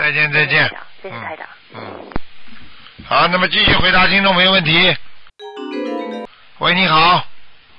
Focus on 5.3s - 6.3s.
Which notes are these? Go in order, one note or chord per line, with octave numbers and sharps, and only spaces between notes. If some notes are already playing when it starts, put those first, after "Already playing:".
G#4 G5 A#5
C4 D4 F#4
A#3 B3 D4 G#4 B4 C5
E4 A4 A#4 F5 B5
A3 G4 B4
G4 D5 F5 B5